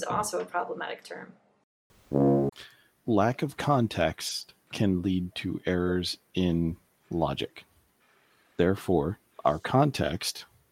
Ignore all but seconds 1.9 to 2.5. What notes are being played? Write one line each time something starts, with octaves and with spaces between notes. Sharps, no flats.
C#2